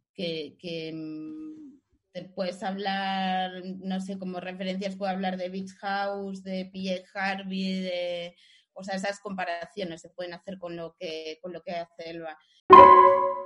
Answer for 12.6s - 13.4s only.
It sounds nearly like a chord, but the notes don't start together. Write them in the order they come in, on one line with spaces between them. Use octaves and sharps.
F#4 C6 B5 C#5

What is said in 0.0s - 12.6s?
que, que, mm, te puedes hablar, no sé, como referencias puedo hablar de Beach House, de P.J. Harvey, de, o sea, esas comparaciones se pueden hacer con lo que, con lo que hace Elba.